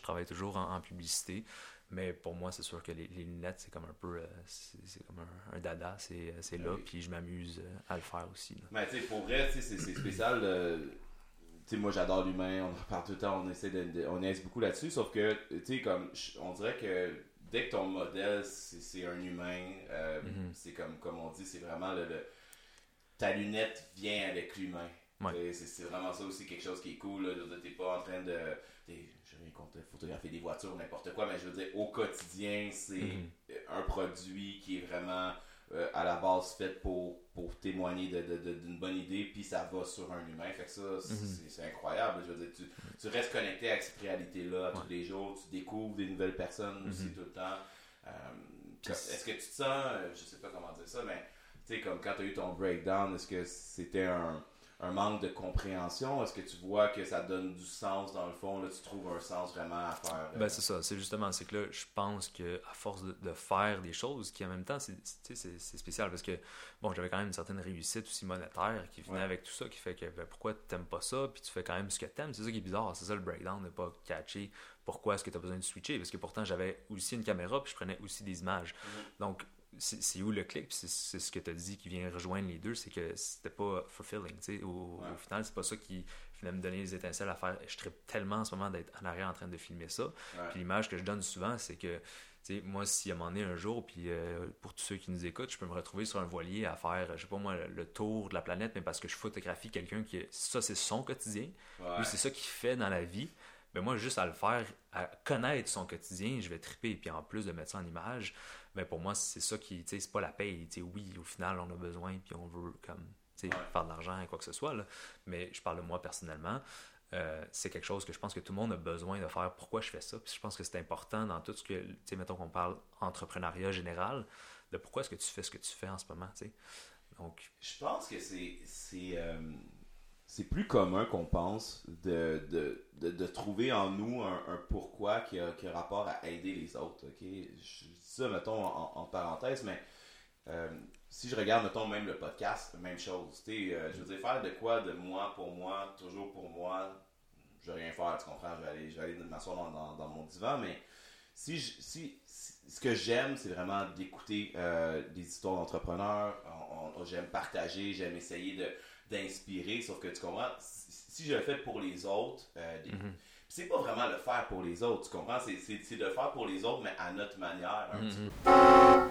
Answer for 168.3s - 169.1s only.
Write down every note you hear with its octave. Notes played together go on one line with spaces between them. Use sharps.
C4 C#4 F#4 A4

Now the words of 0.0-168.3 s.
Je travaille toujours en, publicité. Mais pour moi, c'est sûr que les, lunettes, c'est comme un peu. Euh, c'est comme un, dada. C'est ben là. Puis je m'amuse euh, à le faire aussi. Mais tu sais, pour vrai, c'est spécial. tu sais, moi, j'adore l'humain. On en parle tout le temps. On essaie de, on aise beaucoup là-dessus. Sauf que, tu sais, comme. On dirait que dès que ton modèle, c'est un humain, mm-hmm. c'est comme, comme on dit, c'est vraiment le ta lunette vient avec l'humain. C'est vraiment ça aussi quelque chose qui est cool. T'es pas en train de. Je rien contre photographier des voitures, n'importe quoi, mais je veux dire, au quotidien, c'est mm-hmm. un produit qui est vraiment euh, à la base fait pour, pour témoigner d'une bonne idée, puis ça va sur un humain. Fait que ça, mm-hmm. c'est incroyable. Je veux dire, tu, tu, restes connecté avec cette réalité-là tous les jours, tu découvres des nouvelles personnes aussi mm-hmm. tout le temps. Euh, est-ce que tu te sens, euh, je sais pas comment dire ça, mais tu sais, comme quand tu as eu ton breakdown, est-ce que c'était un, manque de compréhension? Est-ce que tu vois que ça donne du sens dans le fond? Là, tu trouves un sens vraiment à faire? Ben, c'est ça. C'est justement, c'est que là, je pense que à force de, faire des choses qui en même temps, c'est spécial parce que, bon, j'avais quand même une certaine réussite aussi monétaire qui venait avec tout ça, qui fait que, ben, pourquoi t'aimes pas ça? Puis tu fais quand même ce que t'aimes? C'est ça qui est bizarre. C'est ça le breakdown, de pas catcher pourquoi est-ce que tu as besoin de switcher. Parce que pourtant, j'avais aussi une caméra puis je prenais aussi des images. Mm-hmm. Donc, c'est où le clic, c'est ce que tu as dit qui vient rejoindre les deux, c'est que c'était pas fulfilling. Au, au final, c'est pas ça qui venait me donner les étincelles à faire. Je tripe tellement en ce moment d'être en arrière en train de filmer ça. Puis l'image que je donne souvent, c'est que moi, si à un moment donné, un jour, puis euh, pour tous ceux qui nous écoutent, je peux me retrouver sur un voilier à faire, je sais pas moi, le, tour de la planète, mais parce que je photographie quelqu'un qui. Ça, c'est son quotidien. Lui, c'est ça qu'il fait dans la vie. Mais moi, juste à le faire, à connaître son quotidien, je vais triper. Puis en plus de mettre ça en image, mais pour moi, c'est ça qui, tu sais, c'est pas la paye. Tu oui, au final, on a besoin, puis on veut, comme, tu sais, faire de l'argent et quoi que ce soit, là. Mais je parle de moi personnellement. Euh, c'est quelque chose que je pense que tout le monde a besoin de faire. Pourquoi je fais ça? Puis je pense que c'est important dans tout ce que, tu sais, mettons qu'on parle entrepreneuriat général, de pourquoi est-ce que tu fais ce que tu fais en ce moment, tu sais? Donc... Je pense que c'est... c'est euh, c'est plus commun qu'on pense de, de, de, de, trouver en nous un, un pourquoi qui a, qui a, rapport à aider les autres. ok? Dis ça, mettons, en, parenthèse, mais euh, si je regarde, mettons, même le podcast, même chose. Euh, je veux dire, faire de quoi de moi pour moi, toujours pour moi, je vais rien faire, tu comprends? Je vais aller, aller m'asseoir dans, dans, dans, mon divan, mais si, si, ce que j'aime, c'est vraiment d'écouter euh, des histoires d'entrepreneurs. J'aime partager, j'aime essayer de d'inspirer, sauf que tu comprends, si je le fais pour les autres, euh, mhm. c'est pas vraiment le faire pour les autres, tu comprends, c'est, de le faire pour les autres, mais à notre manière, un petit mhm.